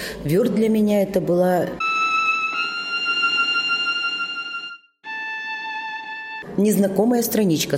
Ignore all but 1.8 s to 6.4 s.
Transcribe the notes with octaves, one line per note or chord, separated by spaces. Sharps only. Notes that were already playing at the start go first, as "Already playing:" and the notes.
Already playing: E6
F6
A5
A5